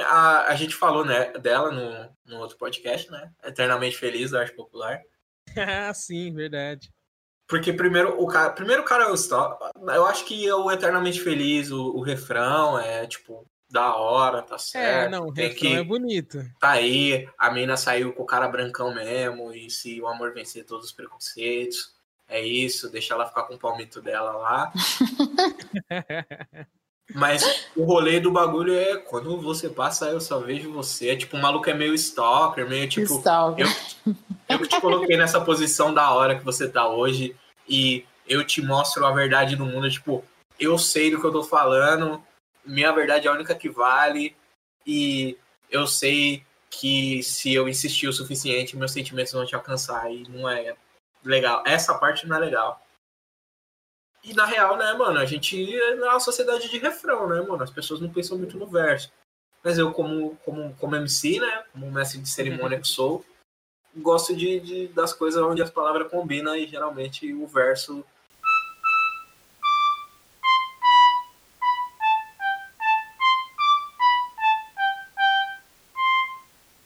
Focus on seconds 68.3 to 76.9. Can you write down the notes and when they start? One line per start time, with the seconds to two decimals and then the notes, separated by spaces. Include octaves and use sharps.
68.46 E6
68.84 E6
69.64 D6
70.44 C6
70.83 B5
71.62 B5
72.01 A5
72.41 G5
72.81 A5
73.20 C6
73.60 D6
74.00 B5
74.39 A5
74.78 G5
75.19 G5
75.97 C6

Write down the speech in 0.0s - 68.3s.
A, a gente falou né, dela no, no outro podcast, né? Eternamente Feliz, da Arte Popular. ah, sim, verdade. Porque primeiro o cara, primeiro o cara é o Stalker. Eu acho que é o Eternamente Feliz, o, o refrão é tipo da hora, tá certo. É, não, o refrão que é bonito. tá aí, a mina saiu com o cara brancão mesmo, e se o amor vencer todos os preconceitos, é isso, deixa ela ficar com o palmito dela lá. Mas o rolê do bagulho é quando você passa, eu só vejo você. É tipo, o maluco é meio stalker, meio tipo. Stalker. Eu, eu te coloquei nessa posição da hora que você tá hoje e eu te mostro a verdade do mundo. Tipo, eu sei do que eu tô falando, minha verdade é a única que vale e eu sei que se eu insistir o suficiente, meus sentimentos vão te alcançar e não é legal. Essa parte não é legal. E na real, né, mano, a gente é uma sociedade de refrão, né, mano? As pessoas não pensam muito no verso. Mas eu, como, como, como MC, né, como mestre de cerimônia que sou, gosto de, de, das coisas onde as palavras combinam e geralmente o verso